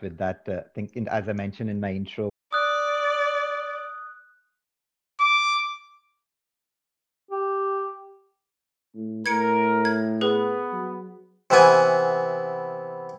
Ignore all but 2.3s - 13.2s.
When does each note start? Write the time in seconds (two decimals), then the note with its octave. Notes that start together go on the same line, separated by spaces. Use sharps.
2.53 D5 D#6 F#6
5.20 D6
7.31 G4
8.94 A2
9.26 A2 A#4 G#6 C#7 D7
9.85 G#6
10.21 B3 G#4 B4
10.72 F#3
11.50 C3 E3 B3 G#5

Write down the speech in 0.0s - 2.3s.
with that. Uh, I think, in, as I mentioned in my intro